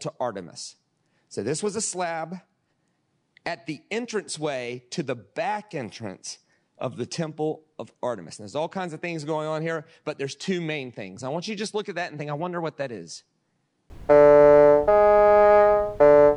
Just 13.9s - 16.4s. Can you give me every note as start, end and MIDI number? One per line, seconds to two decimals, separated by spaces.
14.09 14.79 50
14.88 15.94 56
16.00 16.28 50